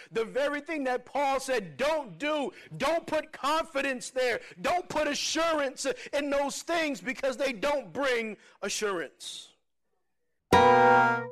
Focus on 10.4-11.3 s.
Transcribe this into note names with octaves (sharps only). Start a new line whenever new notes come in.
B2 A#3 A#4 B4 G5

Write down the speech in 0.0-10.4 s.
The very thing that Paul said, don't do. Don't put confidence there. Don't put assurance in those things because they don't bring assurance.